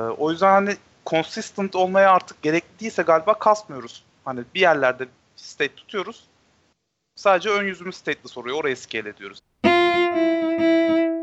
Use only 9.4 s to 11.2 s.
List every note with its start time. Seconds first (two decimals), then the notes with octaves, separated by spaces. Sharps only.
9.64 F4
10.13 E4
10.60 E4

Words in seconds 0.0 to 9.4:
o yüzden hani consistent olmaya artık gerekli değilse galiba kasmıyoruz. Hani bir yerlerde state tutuyoruz. Sadece ön yüzümüz stateless soruyor. Oraya scale ediyoruz.